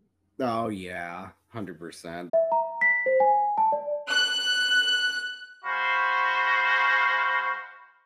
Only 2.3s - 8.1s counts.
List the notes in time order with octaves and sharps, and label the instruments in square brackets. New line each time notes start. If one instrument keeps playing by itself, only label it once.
[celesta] E5
A#5
B6
C5
G#5
A5
D5
[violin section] F#6
[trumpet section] G#3 F#4 C5 F5 B5